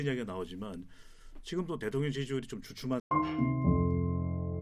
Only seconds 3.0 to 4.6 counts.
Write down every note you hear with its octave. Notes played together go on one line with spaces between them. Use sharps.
D#3 C6
C3
F2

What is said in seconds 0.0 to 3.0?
이야기가 나오지만 지금도 대통령 지지율이 좀 주춤한